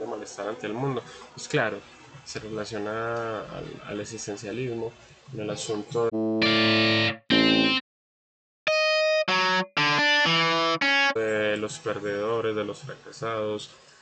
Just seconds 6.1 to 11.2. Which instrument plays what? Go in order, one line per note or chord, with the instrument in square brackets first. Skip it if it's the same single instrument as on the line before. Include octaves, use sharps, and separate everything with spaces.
[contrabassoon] A2
[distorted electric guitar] D5 F5
[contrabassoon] A1 [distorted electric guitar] C4
[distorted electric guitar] D#5
F#3
D3
D4
E3
C#4